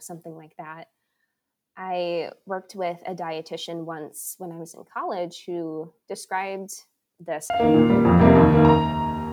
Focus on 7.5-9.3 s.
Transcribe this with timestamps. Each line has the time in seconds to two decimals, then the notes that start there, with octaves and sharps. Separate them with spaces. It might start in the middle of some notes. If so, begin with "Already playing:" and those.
Already playing: F5
7.60 D#3 A#3
7.74 A#2
7.89 G3 A#3
8.05 F2
8.19 C3 G3 A#3
8.35 D#2
8.50 D#3 A#3
8.65 A#5